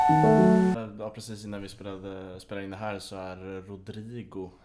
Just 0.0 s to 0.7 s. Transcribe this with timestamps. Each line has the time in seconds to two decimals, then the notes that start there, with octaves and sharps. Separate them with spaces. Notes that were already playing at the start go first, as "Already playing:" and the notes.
Already playing: F#5 A5
0.09 D#3
0.23 A3
0.38 F#3